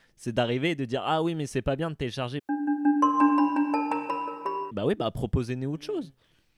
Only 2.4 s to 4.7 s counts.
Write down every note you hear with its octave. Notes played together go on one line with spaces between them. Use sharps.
D4
D4
D4
A#4 C6
D4 A#5
D4 B5
D4 A#5
A#4 A5
A#4 A#5
A#4 B5
A#4
G4 B5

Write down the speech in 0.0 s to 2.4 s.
C'est d'arriver et de dire ah oui mais c'est pas bien de télécharger.